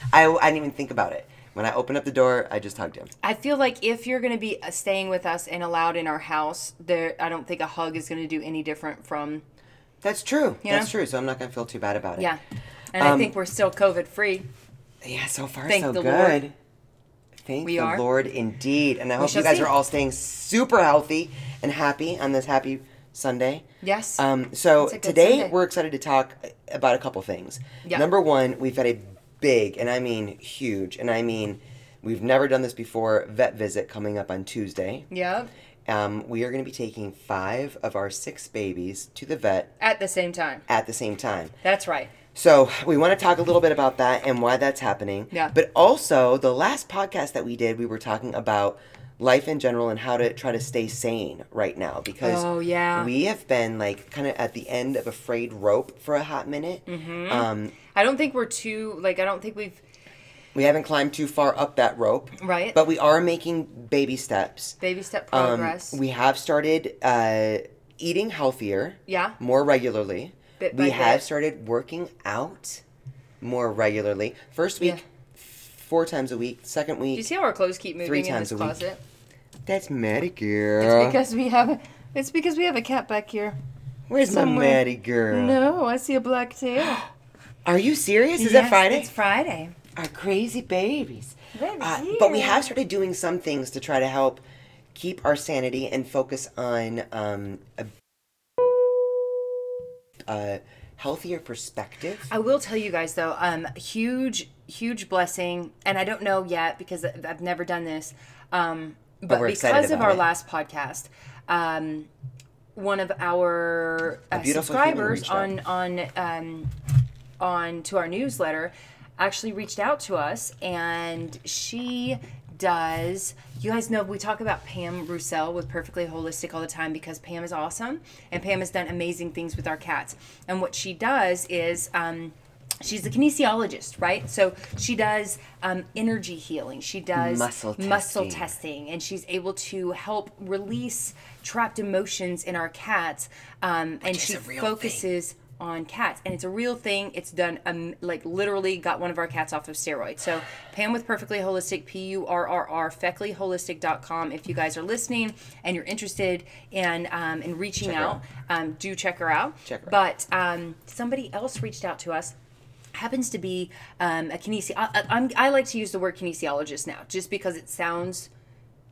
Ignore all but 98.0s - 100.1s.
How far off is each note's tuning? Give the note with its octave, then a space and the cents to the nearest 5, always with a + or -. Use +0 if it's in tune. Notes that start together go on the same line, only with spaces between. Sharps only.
B4 +5